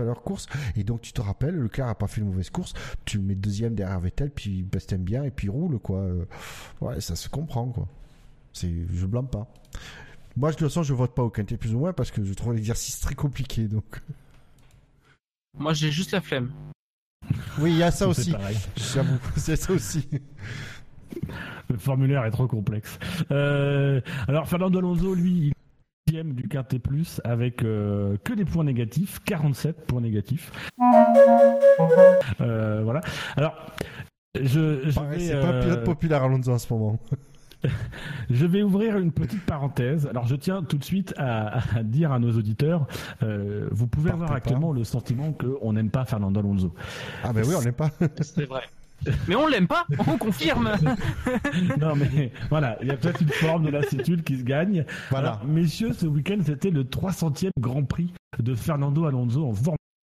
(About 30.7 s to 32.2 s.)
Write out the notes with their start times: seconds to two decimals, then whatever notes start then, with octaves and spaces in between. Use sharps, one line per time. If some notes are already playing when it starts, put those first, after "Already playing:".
30.80 B3
30.92 A#3 D#5
31.15 C#5
31.27 A#3
31.38 C#5
31.61 C#5
31.79 E3
31.89 B4
31.97 F#3 C#5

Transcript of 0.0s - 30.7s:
leur course, et donc, tu te rappelles, Leclerc a pas fait une mauvaise course, tu le mets deuxième derrière Vettel, puis, bah, t'aimes bien, et puis roule, quoi. Euh, Ouais, ça se comprend, quoi. C'est, je blâme pas. Moi, de toute façon, je vote pas au quintet plus ou moins parce que je trouve l'exercice très compliqué, donc. Moi, j'ai juste la flemme. Oui, il y a ça C'est aussi. J'avoue, c'est ça aussi. Le formulaire est trop complexe. Euh, alors Fernando Alonso, lui, il est du Quintet Plus avec euh, que des points négatifs, 47 points négatifs.